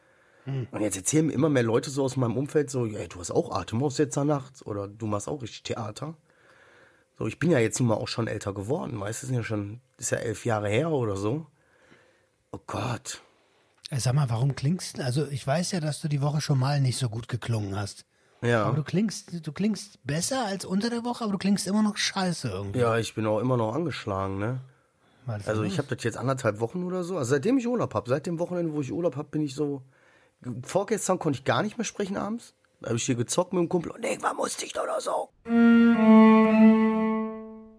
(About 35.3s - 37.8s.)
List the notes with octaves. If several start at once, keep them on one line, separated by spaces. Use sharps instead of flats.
A#3
A3
A3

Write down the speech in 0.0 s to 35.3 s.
Und jetzt erzählen mir immer mehr Leute so aus meinem Umfeld so, ja, du hast auch Atemaussetzer nachts oder du machst auch richtig Theater. So, ich bin ja jetzt nun mal auch schon älter geworden, weißt du, ist ja schon, ist ja elf Jahre her oder so. Oh Gott. Äh, Sag mal, warum klingst du? Also ich weiß ja, dass du die Woche schon mal nicht so gut geklungen hast. Ja. Aber du klingst, du klingst besser als unter der Woche, aber du klingst immer noch scheiße irgendwie. Ja, ich bin auch immer noch angeschlagen, ne? Also ich habe das jetzt anderthalb Wochen oder so. Also seitdem ich Urlaub habe, seit dem Wochenende, wo ich Urlaub habe, bin ich so. Vorgestern konnte ich gar nicht mehr sprechen abends. Da habe ich hier gezockt mit dem Kumpel und irgendwann musste ich doch noch so,